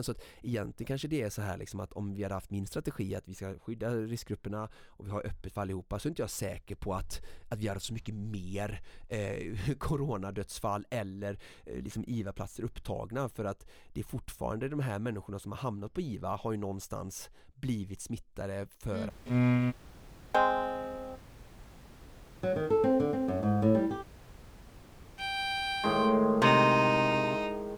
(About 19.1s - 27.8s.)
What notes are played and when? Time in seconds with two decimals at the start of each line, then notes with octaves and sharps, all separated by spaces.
19.27 B2
20.34 G#3 C4
22.43 F#3
22.56 D#3
22.70 A4
22.84 C4
23.00 D3
23.13 C4
23.28 F#2
23.43 G#2
23.62 A2
23.75 G3
23.91 G4
25.18 G5
25.84 A2 D#3 G#3
26.42 C3 D#4